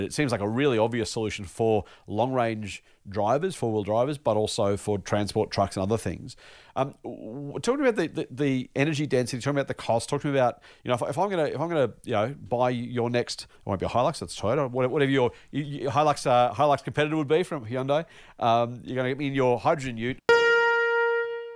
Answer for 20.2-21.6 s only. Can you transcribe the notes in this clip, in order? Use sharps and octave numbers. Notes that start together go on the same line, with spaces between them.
A#4